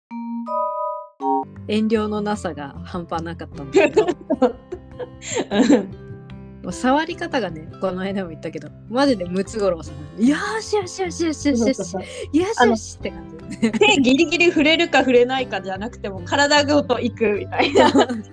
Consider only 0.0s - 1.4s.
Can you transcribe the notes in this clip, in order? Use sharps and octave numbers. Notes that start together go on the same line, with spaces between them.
A#3
D5 D#5 B5 D#6
C#4 G#4 G5 A#5